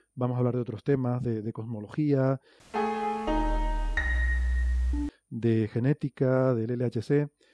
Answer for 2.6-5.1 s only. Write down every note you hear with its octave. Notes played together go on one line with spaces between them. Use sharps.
A3 G#4
D#1 D#4
B1 A#6
D4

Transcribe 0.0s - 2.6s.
vamos a hablar de otros temas, de, cosmología,